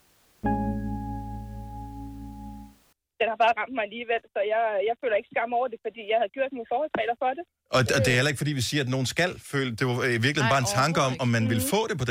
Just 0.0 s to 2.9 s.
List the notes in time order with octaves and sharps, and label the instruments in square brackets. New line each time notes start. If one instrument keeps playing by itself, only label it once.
[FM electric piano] A1 A2 G#3 C#4 G#5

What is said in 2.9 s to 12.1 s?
den har bare ramt mig alligevel, så jeg, jeg føler ikke skam over det, fordi jeg havde gjort mine forholdsregler for det. Og, og det er heller ikke, fordi vi siger, at nogen skal føle... Det var i virkeligheden Nej, bare en tanke om, om man ville få det på